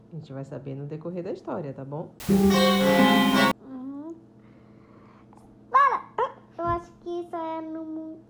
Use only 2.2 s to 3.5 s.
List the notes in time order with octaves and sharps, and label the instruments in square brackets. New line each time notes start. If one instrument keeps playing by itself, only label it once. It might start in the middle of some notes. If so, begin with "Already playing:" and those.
[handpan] G3 G4 G#4
[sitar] F#4 C5
C#3 F3
[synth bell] G#3 C4
[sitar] C3 E4 C#5